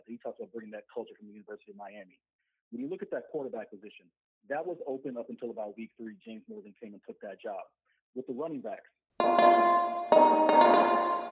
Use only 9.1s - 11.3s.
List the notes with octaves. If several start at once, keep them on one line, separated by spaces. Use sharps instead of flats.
F4
F4
D#4
D#4
F4
F4